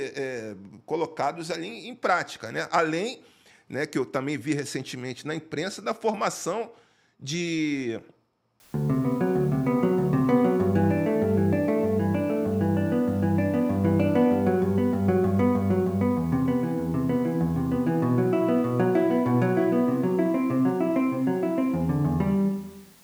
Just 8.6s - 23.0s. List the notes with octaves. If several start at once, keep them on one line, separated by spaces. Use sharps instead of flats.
D2
C3
B3
F#3
D2
C3
B3
F#3
D2
C3
B3
F#3
G2
E3
D4
A3
G2
E3
D4
A3
G2
E3
D4
A3
G2
E3
D4
B3
G2
E3
D4
B3
G2
E3
D4
B3
G2
F#3
G2
B3
G2
F#3
G2
B3
G2
F#3
G2
B3
E2
C3
B3
E3
E2
C3
B3
E3
E2
C3
B3
E3
B2
F#3
E4
B3
B2
F#3
E4
B3
B2
F#3
E4
B3
C3
F#3
E4
C4
C3
F#3
E4
C4
C3
F#3
E4
C4
E2
D3
E2
G3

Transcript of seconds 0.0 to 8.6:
é, colocados ali em prática. Né? Além, né, que eu também vi recentemente na imprensa, da formação de